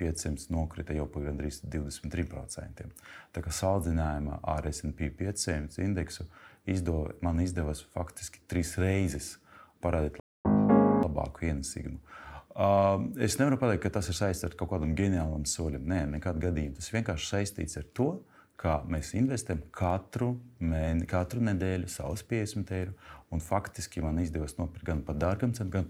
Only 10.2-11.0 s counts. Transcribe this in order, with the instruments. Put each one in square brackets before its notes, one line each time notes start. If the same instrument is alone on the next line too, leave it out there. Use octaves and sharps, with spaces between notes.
[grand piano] G#1
[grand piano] G#3 [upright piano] A#3 C#4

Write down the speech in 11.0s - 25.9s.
labāku ienesīgumu. Uh, es nevaru pateikt, ka tas ir saistīts ar kaut kādam ģeniālam soļam. Nē, nekādā gadījumā tas vienkārši saistīts ar to, ka mēs investējam katru, mēne, katru nedēļu savus 50 eiro. Un faktiski man izdevās nopirkt gan par dārgam cenam, gan